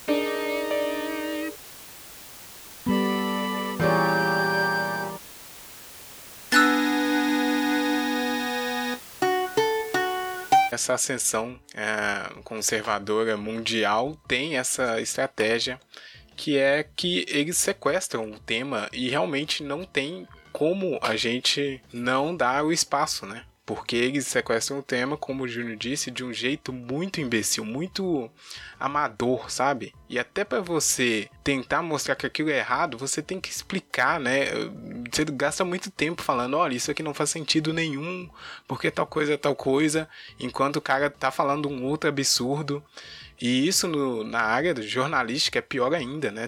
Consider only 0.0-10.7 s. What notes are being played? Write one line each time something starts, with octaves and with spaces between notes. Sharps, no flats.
D4 D#4 G#4 A#4
D5
G3 B3 A4 D5 B5
A#2 E3 G3 G4 G#4 C#5 D5 G6
B3 D4 G#5 E6 F#6 A6 A#6
F#4
A4
F#4
G5